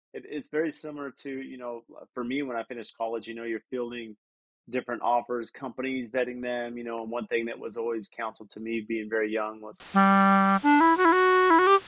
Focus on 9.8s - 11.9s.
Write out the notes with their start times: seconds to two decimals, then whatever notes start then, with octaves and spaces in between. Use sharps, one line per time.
9.94 G3
10.63 D4
10.80 E4
10.97 F#4
11.05 E4
11.12 F#4
11.50 E4
11.59 F#4
11.67 G4